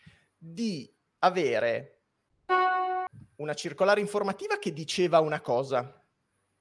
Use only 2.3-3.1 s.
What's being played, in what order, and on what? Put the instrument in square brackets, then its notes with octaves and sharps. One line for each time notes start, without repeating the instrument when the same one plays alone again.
[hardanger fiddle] F#4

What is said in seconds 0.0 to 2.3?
di avere